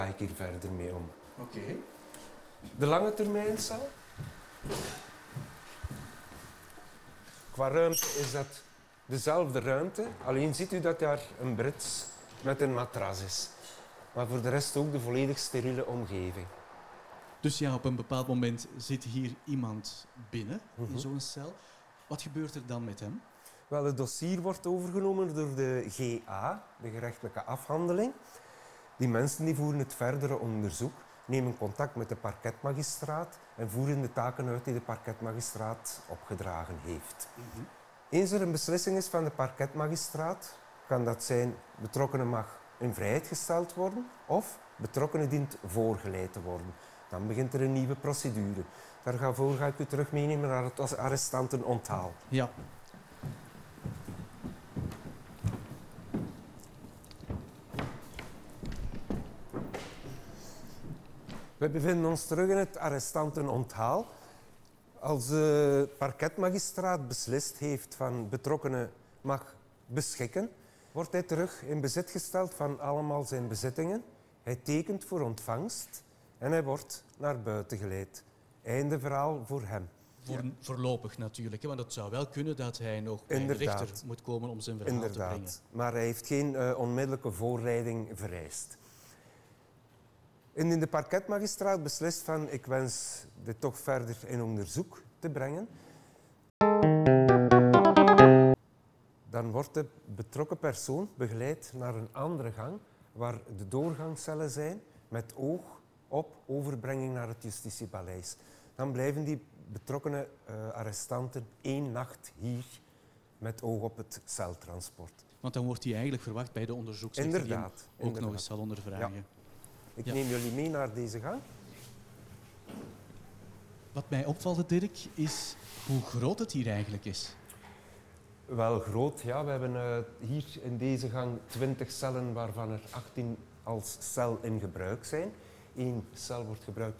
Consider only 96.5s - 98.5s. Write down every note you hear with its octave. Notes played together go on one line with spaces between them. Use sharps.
G#3 A4
D#3
C3
B2 G4
B2 F#4
G3 F4
E4
G3 D#4
G#4
C3 G#4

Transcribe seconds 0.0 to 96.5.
ik hier verder mee om. Oké. De lange termijncel. Qua ruimte is dat dezelfde ruimte, alleen ziet u dat daar een brits met een matras is. Maar voor de rest ook de volledig steriele omgeving. Dus ja, op een bepaald moment zit hier iemand binnen in Mhm. zo'n cel. Wat gebeurt er dan met hem? Wel, het dossier wordt overgenomen door de GA, de gerechtelijke afhandeling. Die mensen die voeren het verdere onderzoek, nemen contact met de parketmagistraat en voeren de taken uit die de parketmagistraat opgedragen heeft. Eens er een beslissing is van de parketmagistraat, kan dat zijn betrokkenen mag in vrijheid gesteld worden of betrokkenen dient voorgeleid te worden. Dan begint er een nieuwe procedure. Daarvoor ga ik u terug meenemen naar het arrestantenonthaal. Ja. We bevinden ons terug in het arrestantenonthaal. Als de parketmagistraat beslist heeft van betrokkenen mag beschikken, wordt hij terug in bezit gesteld van allemaal zijn bezittingen. Hij tekent voor ontvangst en hij wordt naar buiten geleid. Einde verhaal voor hem. Voor, Voorlopig natuurlijk, hè, want het zou wel kunnen dat hij nog bij de rechter moet komen om zijn verhaal te brengen. Inderdaad. Maar hij heeft geen eh, onmiddellijke voorleiding vereist. Indien de parketmagistraat beslist van ik wens dit toch verder in onderzoek te brengen,